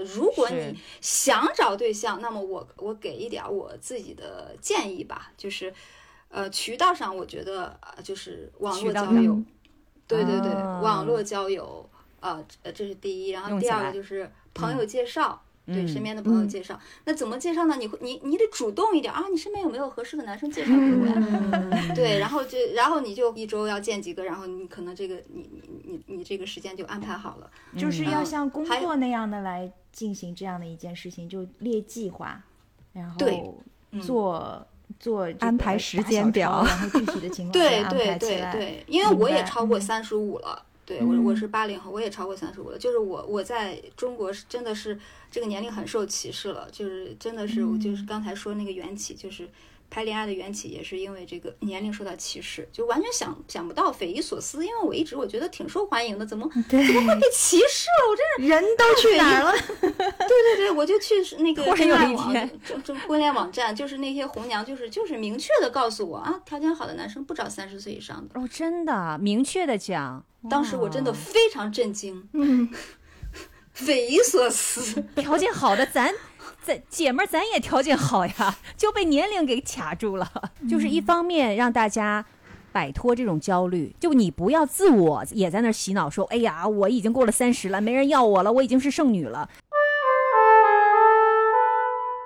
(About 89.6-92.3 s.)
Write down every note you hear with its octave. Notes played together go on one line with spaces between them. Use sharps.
D5
C5
A4
G#4
A4
B4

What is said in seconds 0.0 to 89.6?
如果你想找对象，那么我我给一点我自己的建议吧，就是，呃，渠道上我觉得呃，就是网络交友，对对对，网络交友，呃呃，这是第一。然后第二个就是朋友介绍。对身边的朋友介绍，那怎么介绍呢？你会你你得主动一点啊！你身边有没有合适的男生介绍给我呀？对，然后就然后你就一周要见几个，然后你可能这个你你你你这个时间就安排好了，就是要像工作那样的来进行这样的一件事情，就列计划，然后做做安排时间表，然后具体的情况 对对对对，因为我也超过三十五了。对我我是八零后，我也超过三十五了。就是我我在中国是真的是这个年龄很受歧视了，就是真的是我就是刚才说那个缘起，就是拍恋爱的缘起也是因为这个年龄受到歧视，就完全想想不到，匪夷所思。因为我一直我觉得挺受欢迎的，怎么怎么会被歧视了？我真是人都去哪儿了？对对对，我就去那个 婚恋网，这这婚恋网站，就是那些红娘，就是就是明确的告诉我啊，条件好的男生不找三十岁以上的。哦，真的明确的讲。当时我真的非常震惊，嗯，匪夷所思。条件好的，咱咱姐们儿咱也条件好呀，就被年龄给卡住了。就是一方面让大家摆脱这种焦虑，就你不要自我也在那儿洗脑说，哎呀，我已经过了三十了，没人要我了，我已经是剩女了。